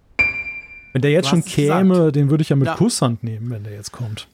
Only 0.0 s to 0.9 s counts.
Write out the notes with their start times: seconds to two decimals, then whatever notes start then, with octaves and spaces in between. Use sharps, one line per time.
0.19 D7